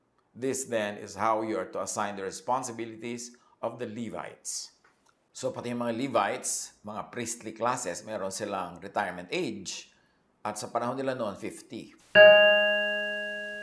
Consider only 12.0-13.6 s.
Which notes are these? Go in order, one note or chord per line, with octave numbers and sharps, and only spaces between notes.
G#3 G#6 F7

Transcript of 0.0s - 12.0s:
This then is how you are to assign the responsibilities of the Levites. So pati mga Levites, mga priestly classes, meron silang retirement age. At sa panahon nila noon, 50.